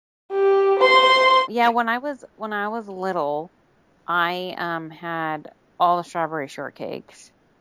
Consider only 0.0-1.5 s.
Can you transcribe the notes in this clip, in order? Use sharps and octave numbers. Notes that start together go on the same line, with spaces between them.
G4
C5 C6